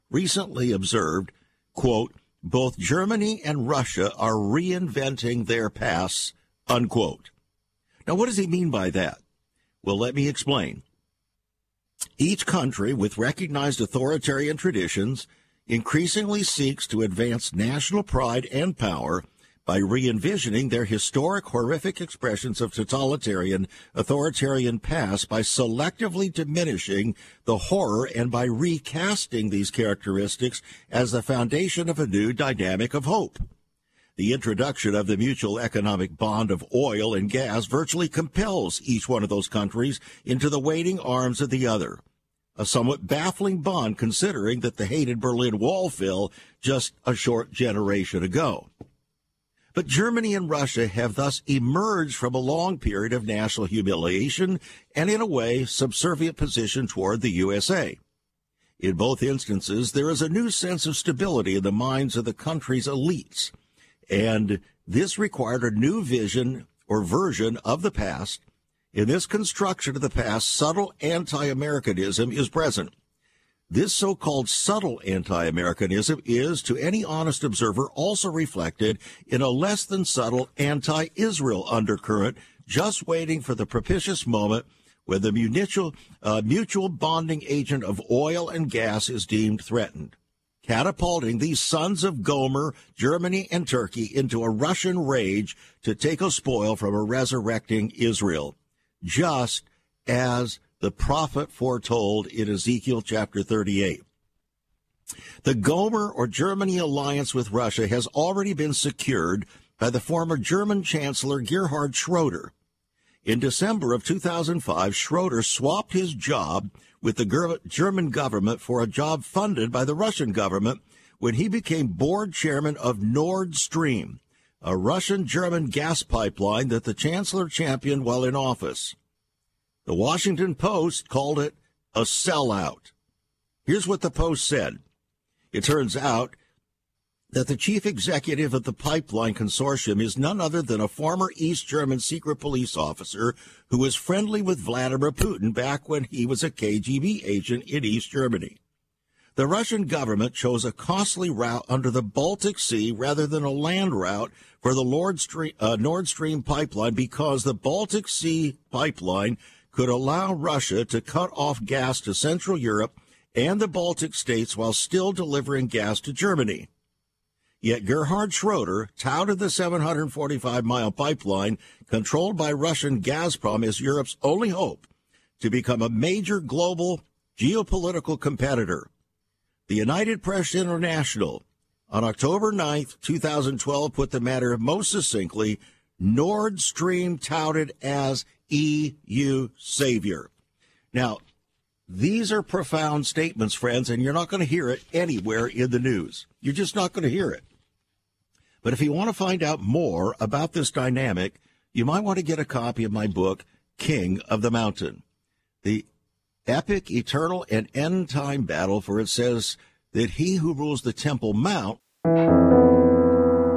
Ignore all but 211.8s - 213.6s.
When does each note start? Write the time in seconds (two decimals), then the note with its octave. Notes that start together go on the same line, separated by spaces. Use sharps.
212.05 E3
212.28 F2
212.51 B3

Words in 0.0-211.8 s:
recently observed, quote, both Germany and Russia are reinventing their pasts, unquote. Now, what does he mean by that? Well, let me explain. Each country with recognized authoritarian traditions increasingly seeks to advance national pride and power by re-envisioning their historic horrific expressions of totalitarian authoritarian past by selectively diminishing the horror and by recasting these characteristics as the foundation of a new dynamic of hope. The introduction of the mutual economic bond of oil and gas virtually compels each one of those countries into the waiting arms of the other a somewhat baffling bond considering that the hated Berlin Wall fell just a short generation ago. But Germany and Russia have thus emerged from a long period of national humiliation and in a way subservient position toward the USA. In both instances, there is a new sense of stability in the minds of the country's elites. And this required a new vision or version of the past in this construction of the past, subtle anti-Americanism is present. This so-called subtle anti-Americanism is, to any honest observer, also reflected in a less than subtle anti-Israel undercurrent, just waiting for the propitious moment when the mutual, uh, mutual bonding agent of oil and gas is deemed threatened catapulting these sons of Gomer, Germany and Turkey into a Russian rage to take a spoil from a resurrecting Israel, just as the prophet foretold in Ezekiel chapter 38. The Gomer or Germany alliance with Russia has already been secured by the former German Chancellor Gerhard Schroeder. In December of 2005, Schroeder swapped his job with the German government for a job funded by the Russian government when he became board chairman of Nord Stream, a Russian German gas pipeline that the chancellor championed while in office. The Washington Post called it a sellout. Here's what the Post said. It turns out that the chief executive of the pipeline consortium is none other than a former East German secret police officer who was friendly with Vladimir Putin back when he was a KGB agent in East Germany. The Russian government chose a costly route under the Baltic Sea rather than a land route for the Nord Stream, uh, Nord Stream pipeline because the Baltic Sea pipeline could allow Russia to cut off gas to Central Europe and the Baltic states while still delivering gas to Germany. Yet Gerhard Schroeder touted the 745 mile pipeline controlled by Russian Gazprom as Europe's only hope to become a major global geopolitical competitor. The United Press International on October 9th, 2012 put the matter most succinctly, Nord Stream touted as EU savior. Now, these are profound statements, friends, and you're not going to hear it anywhere in the news. You're just not going to hear it. But if you want to find out more about this dynamic, you might want to get a copy of my book, King of the Mountain. The epic, eternal, and end time battle, for it says that he who rules the Temple Mount